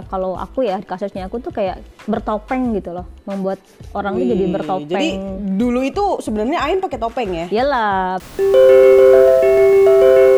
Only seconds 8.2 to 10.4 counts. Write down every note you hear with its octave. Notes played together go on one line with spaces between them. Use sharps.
G4
C5
G4
G4
C5
E5
E5
G4
G4
G4
E5
C5
G4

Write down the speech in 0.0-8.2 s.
kalau aku ya kasusnya aku tuh kayak bertopeng gitu loh, membuat orang tuh jadi Wih, bertopeng. Jadi dulu itu sebenarnya Ain pakai topeng ya? Iyalah,